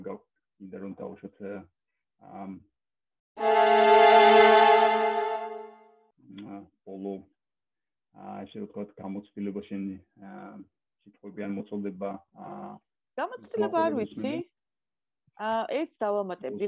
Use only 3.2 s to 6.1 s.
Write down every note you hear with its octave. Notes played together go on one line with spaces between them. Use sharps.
A3 G#4 A4 F5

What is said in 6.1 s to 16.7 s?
პოლო აა ესე ვთქვათ გამოცდილება შენი სიტყვები ან მოწოდება გამოცდილება არ ვიცი. აა ეს დავამატებდი